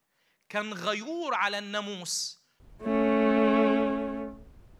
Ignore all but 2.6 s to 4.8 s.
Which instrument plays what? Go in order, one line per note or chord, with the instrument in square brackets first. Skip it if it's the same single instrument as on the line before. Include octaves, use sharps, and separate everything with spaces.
[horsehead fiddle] A3 C#4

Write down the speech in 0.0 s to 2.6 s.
كان غيور على الناموس